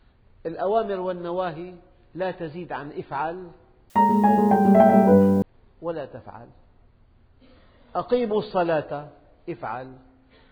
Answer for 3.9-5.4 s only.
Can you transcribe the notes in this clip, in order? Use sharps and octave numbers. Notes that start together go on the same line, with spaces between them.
G#3 A#5
G#3
G#3 G#5
G#3
G3 G5
G3
E5
G3 G5
G3 E5
G2 B4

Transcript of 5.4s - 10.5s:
ولا تفعل. أقيموا الصلاة افعل.